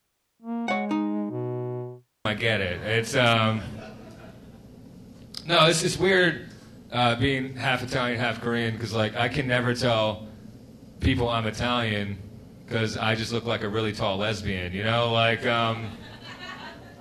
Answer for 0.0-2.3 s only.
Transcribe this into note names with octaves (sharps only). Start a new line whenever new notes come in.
A#3
G#3 C#5 F#5
D#4
B2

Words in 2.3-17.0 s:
I get it. It's um, no, it's just weird uh, being half Italian, half Korean because like I can never tell people I'm Italian because I just look like a really tall lesbian. You know, like um,